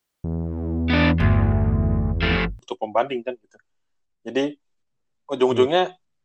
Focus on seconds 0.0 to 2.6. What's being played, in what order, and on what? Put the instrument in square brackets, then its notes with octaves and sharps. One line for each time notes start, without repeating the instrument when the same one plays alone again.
[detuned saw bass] E2
[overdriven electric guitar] B3 D4
[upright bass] G1 [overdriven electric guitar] D2
[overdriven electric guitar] F3 A3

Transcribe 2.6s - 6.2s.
butuh pembanding kan gitu. Jadi ujung-ujungnya hmm.